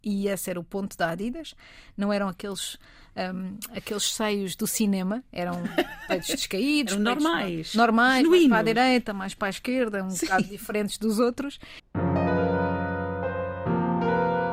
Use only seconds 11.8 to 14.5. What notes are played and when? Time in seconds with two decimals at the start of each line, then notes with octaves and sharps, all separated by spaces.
11.95 F#2 C#3 F3
12.16 D#5
12.27 B4
12.37 A#4
13.23 C5
13.65 C3 F3 A#3
14.01 A#4
14.08 B4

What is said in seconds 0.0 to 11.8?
e esse era o ponto da Adidas. Não eram aqueles um, aqueles seios do cinema, eram peitos descaídos, eram normais, normais mais para a direita, mais para a esquerda, um Sim. bocado diferentes dos outros.